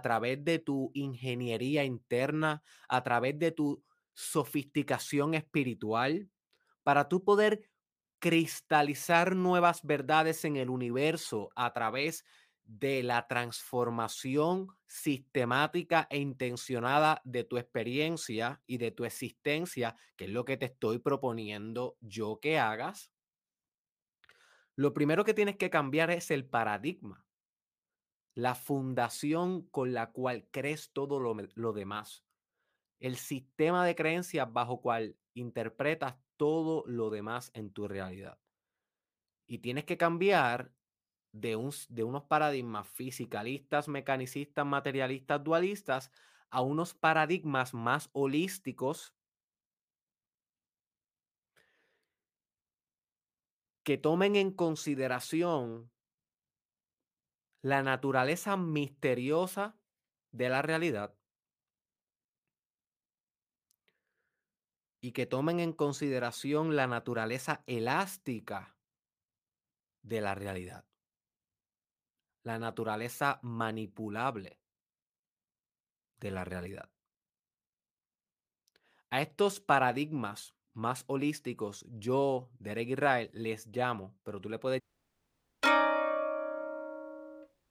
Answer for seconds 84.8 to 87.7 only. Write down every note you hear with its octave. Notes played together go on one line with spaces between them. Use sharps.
C#4 D#4 D5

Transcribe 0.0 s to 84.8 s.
través de tu ingeniería interna, a través de tu sofisticación espiritual, para tú poder cristalizar nuevas verdades en el universo a través de de la transformación sistemática e intencionada de tu experiencia y de tu existencia, que es lo que te estoy proponiendo yo que hagas, lo primero que tienes que cambiar es el paradigma, la fundación con la cual crees todo lo, lo demás, el sistema de creencias bajo cual interpretas todo lo demás en tu realidad. Y tienes que cambiar de, unos paradigmas fisicalistas, mecanicistas, materialistas, dualistas, a unos paradigmas más holísticos que tomen en consideración la naturaleza misteriosa de la realidad y que tomen en consideración la naturaleza elástica de la realidad la naturaleza manipulable de la realidad. A estos paradigmas más holísticos, yo, Derek Israel, les llamo, pero tú le puedes